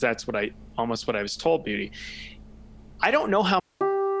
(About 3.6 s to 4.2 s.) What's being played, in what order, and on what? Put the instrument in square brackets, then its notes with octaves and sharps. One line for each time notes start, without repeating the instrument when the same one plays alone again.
[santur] G4